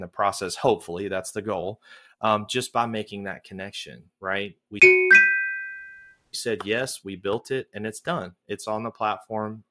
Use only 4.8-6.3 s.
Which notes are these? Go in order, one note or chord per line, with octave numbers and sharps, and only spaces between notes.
F#4 C#7 D#7
G6 B6 D#7